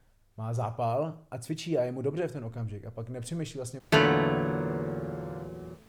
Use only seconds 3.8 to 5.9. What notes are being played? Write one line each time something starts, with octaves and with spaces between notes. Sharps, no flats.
E2 A#2 D3 F#3 A3 A#3 B4 F7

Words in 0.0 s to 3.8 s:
má zápal a cvičí a je mu dobře v ten okamžik a pak nepřemýšlí vlastně